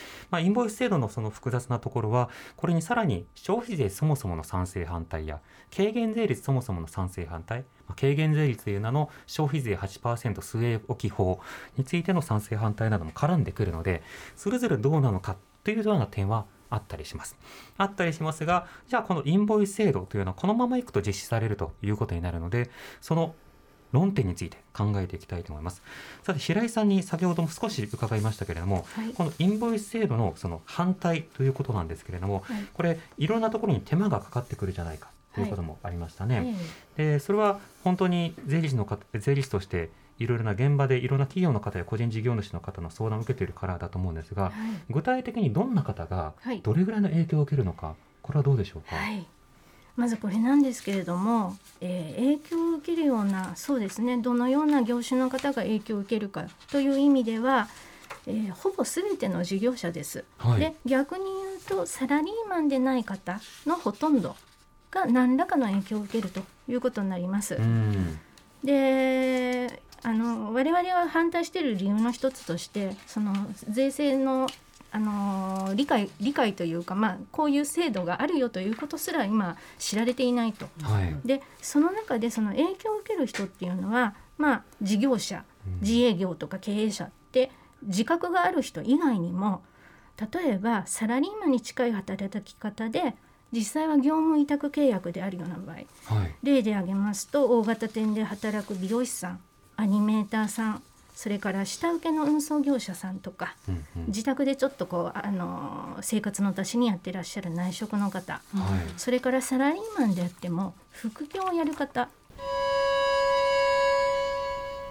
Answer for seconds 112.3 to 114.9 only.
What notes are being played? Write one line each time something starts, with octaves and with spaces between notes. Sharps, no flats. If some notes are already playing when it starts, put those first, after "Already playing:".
C#5 B5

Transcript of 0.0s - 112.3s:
まあ、インボイス制度のその複雑なところは、これにさらに消費税そもそもの賛成反対や、軽減税率そもそもの賛成反対、軽減税率という名の消費税8%据え置き法 についての賛成反対なども絡んでくるので、それぞれどうなのかというような点はあったりします。あったりしますが、じゃあこのインボイス制度というのはこのままいくと実施されるということになるので、その論点について考えていきたいと思います。さて、平井さんに先ほども少し伺いましたけれども、はい、このインボイス制度のその反対ということなんですけれども、はい、これ、いろんなところに手間がかかってくるじゃないかということもありましたね。はい、でそれは本当に税理士の方税理士としていろいろな現場でいろんな企業の方や個人事業主の方の相談を受けているからだと思うんですが、はい、具体的にどんな方がどれぐらいの影響を受けるのか、これはどうでしょうか？はいまずこれなんですけれども、えー、影響を受けるようなそうですねどのような業種の方が影響を受けるかという意味では、えー、ほぼ全ての事業者です。はい、で逆に言うとサラリーマンでない方のほとんどが何らかの影響を受けるということになります。であの我々は反対している理由の一つとしてその税制のあの理解理解というか、まあ、こういう制度があるよということすら今知られていないと。はい、でその中でその影響を受ける人っていうのは、まあ、事業者自営業とか経営者って自覚がある人以外にも例えばサラリーマンに近い働き方で実際は業務委託契約であるような場合、はい、例で挙げますと大型店で働く美容師さんアニメーターさんそれから下請けの運送業者さんとか、うんうん、自宅でちょっとこうあの生活の足しにやってらっしゃる内職の方、はい、それからサラリーマンであっても副業をやる方